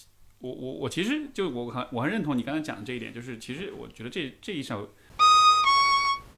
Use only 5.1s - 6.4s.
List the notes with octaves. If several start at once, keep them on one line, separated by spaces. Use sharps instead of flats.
D#6
C#6